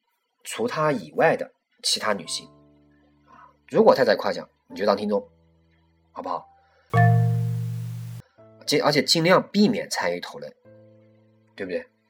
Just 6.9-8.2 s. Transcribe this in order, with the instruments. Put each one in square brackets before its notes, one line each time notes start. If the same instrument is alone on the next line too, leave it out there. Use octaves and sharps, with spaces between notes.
[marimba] A#2 E3 F5 A6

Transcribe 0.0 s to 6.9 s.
除他以外的其他女性。如果他在夸奖，你就当听众，好不好？